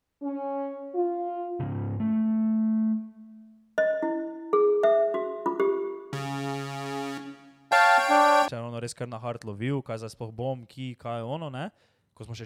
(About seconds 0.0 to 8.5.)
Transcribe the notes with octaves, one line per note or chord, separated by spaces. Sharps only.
C#4
F4
G#2 C#3
A3
D#5
E4
G#4
E5
F#4
F4
G4
C#3
C#5 F5 G5 A5
D4